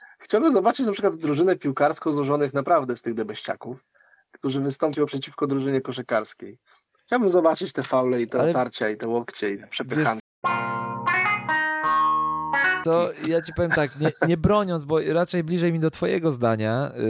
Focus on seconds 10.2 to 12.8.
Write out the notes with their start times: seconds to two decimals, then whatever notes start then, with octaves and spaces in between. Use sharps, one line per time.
10.44 C2 A#2 F4
11.07 F4
11.14 F#4
11.25 G#4
11.49 D#4
11.84 D#2 D#3
12.53 C#4
12.64 F#4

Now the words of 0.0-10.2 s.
Chciałbym zobaczyć na przykład drużynę piłkarską złożonych naprawdę z tych debeściaków, którzy wystąpią przeciwko drużynie koszykarskiej. Chciałbym zobaczyć te faule i te Ale- otarcia i te łokcie i te Wiesz przepychanki.